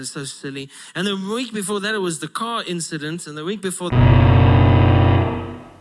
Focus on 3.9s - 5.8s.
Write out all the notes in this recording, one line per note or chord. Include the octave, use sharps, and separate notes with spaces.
F#1 B2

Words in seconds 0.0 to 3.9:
It's so silly. And the week before that, it was the car incident. And the week before